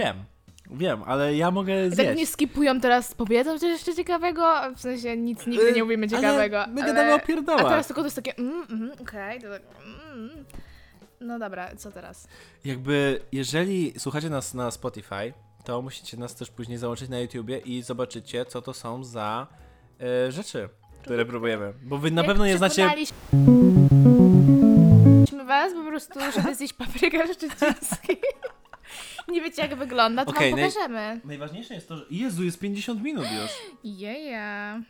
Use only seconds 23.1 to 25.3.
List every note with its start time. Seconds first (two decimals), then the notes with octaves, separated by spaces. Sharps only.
23.33 C#3
23.48 B3
23.62 F#3
23.76 C#3
23.91 C#3
24.05 B3
24.19 F#3
24.33 C#3
24.48 C#4
24.62 A3
24.77 E3
24.91 A2
25.06 C#4